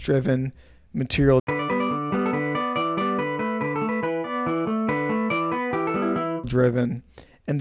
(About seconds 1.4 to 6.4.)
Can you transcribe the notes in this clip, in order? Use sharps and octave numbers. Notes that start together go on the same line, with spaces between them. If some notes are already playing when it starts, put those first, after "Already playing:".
D3 B4
D5
G3 B3 B4
D5
D3
G3 B3
A4
D3 B4
B3 D5
E3 D5
G3 B3 D5
D3 B4
A3 B4
D3 B4
A4
A3
B4
E3 B4
B3 D5
E3
A3
D3 B4
A3
E3 D5
B3 B4
E3 G4
A4
G3 B3
E4
E3 E4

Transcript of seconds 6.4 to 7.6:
driven, and